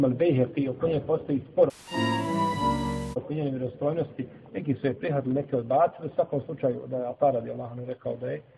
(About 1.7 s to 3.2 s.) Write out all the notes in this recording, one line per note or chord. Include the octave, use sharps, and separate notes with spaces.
A2 F3 A#3 C#4 E4 A#5
G#2 E3 G3 B5
C#2 C#3 F#3 A#3 D4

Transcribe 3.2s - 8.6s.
oko njene vjerostojnosti. Neki su je prihvatili, neke odbacili, u svakom slučaju da je Atara radi Allah ne rekao da je